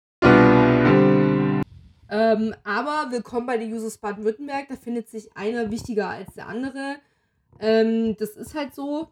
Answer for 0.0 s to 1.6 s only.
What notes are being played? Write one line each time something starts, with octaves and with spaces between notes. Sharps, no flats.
C2 B2 B3 D4 F4
D3 G3 C4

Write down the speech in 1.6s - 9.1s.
Ähm, aber willkommen bei den Jusos Baden-Württemberg. Da findet sich einer wichtiger als der andere. Ähm, das ist halt so.